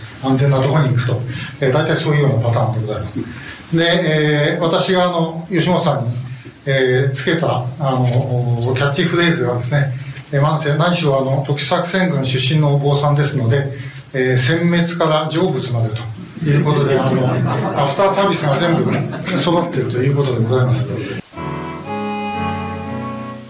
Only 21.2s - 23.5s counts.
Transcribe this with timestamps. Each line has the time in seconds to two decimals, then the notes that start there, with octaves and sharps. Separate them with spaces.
21.33 E2 D3 F#3 E4
21.83 G#2 G#3 C#4 G#4
22.32 F#2 D3 A3 C#4
22.82 B2 A3 C#4